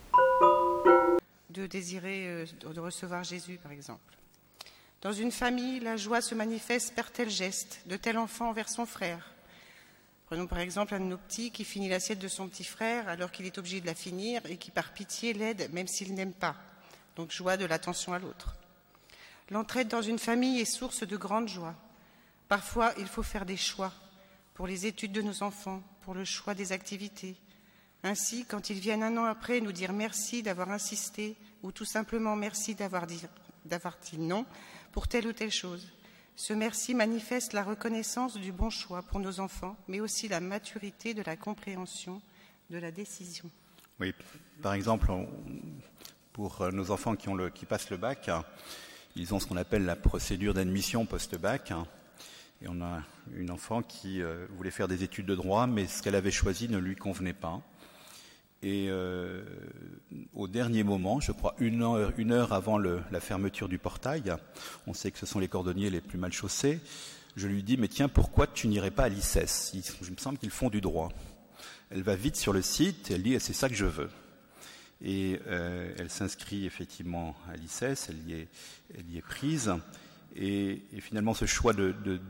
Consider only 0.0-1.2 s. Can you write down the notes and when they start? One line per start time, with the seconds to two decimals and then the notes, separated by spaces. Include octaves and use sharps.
0.14 C5 B5
0.41 F4 A4 D5 B5 D#6
0.85 E4 F4 B4 C5 G5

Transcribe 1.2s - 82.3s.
de désirer euh, de recevoir Jésus, par exemple. Dans une famille, la joie se manifeste par tel geste, de tel enfant envers son frère, Prenons par exemple un de nos petits qui finit l'assiette de son petit frère alors qu'il est obligé de la finir et qui par pitié l'aide même s'il n'aime pas. Donc joie de l'attention à l'autre. L'entraide dans une famille est source de grande joie. Parfois, il faut faire des choix pour les études de nos enfants, pour le choix des activités. Ainsi, quand ils viennent un an après nous dire merci d'avoir insisté ou tout simplement merci d'avoir dit, non pour telle ou telle chose, ce merci manifeste la reconnaissance du bon choix pour nos enfants, mais aussi la maturité de la compréhension de la décision. Oui, par exemple, pour euh, nos enfants qui, passent le bac, ils ont ce qu'on appelle la procédure d'admission post-bac. Et on a une enfant qui euh, voulait faire des études de droit, mais ce qu'elle avait choisi ne lui convenait pas. Et euh, au dernier moment, je crois une heure, avant la fermeture du portail, on sait que ce sont les cordonniers les plus mal chaussés, je lui dis, mais tiens, pourquoi tu n'irais pas à l'ICES? Il me semble qu'ils font du droit. Elle va vite sur le site, elle dit, c'est ça que je veux. Et euh, elle s'inscrit effectivement à l'ICES, elle y est prise. Et, finalement, ce choix de,